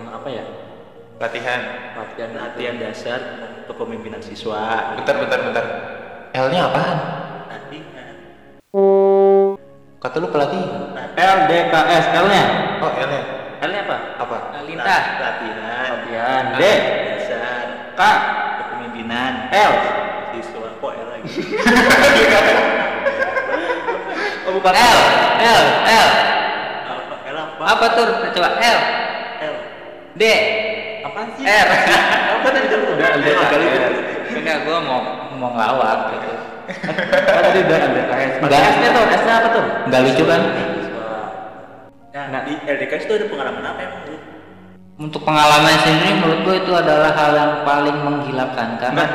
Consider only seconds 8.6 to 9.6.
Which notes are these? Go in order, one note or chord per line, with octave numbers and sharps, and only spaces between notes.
G3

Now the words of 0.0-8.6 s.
apa ya? Latihan. Latihan Latihan dasar kepemimpinan siswa. Bentar, bentar, bentar. L-nya apaan? Latihan.